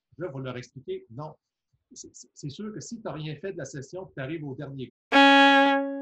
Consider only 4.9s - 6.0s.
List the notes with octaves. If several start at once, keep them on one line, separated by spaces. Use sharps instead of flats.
C#4